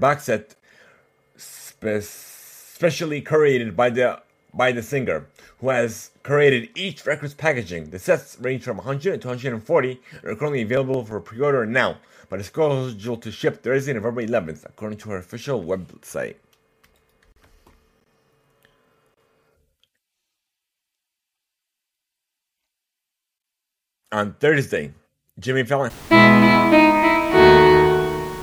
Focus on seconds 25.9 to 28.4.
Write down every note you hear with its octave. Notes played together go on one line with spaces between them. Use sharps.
B2 G#3 B3 E4
E4
D#4
E4
D#2 D#3 A3 F#4